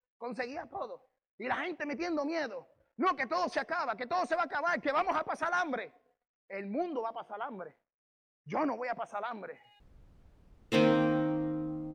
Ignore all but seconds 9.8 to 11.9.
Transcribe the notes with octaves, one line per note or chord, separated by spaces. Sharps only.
D#3 A#3 C4 C5